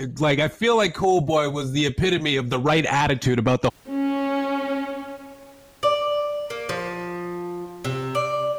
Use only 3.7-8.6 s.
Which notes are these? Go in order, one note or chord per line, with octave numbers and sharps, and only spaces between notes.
C#4
D5
A#3
F3
C3
D5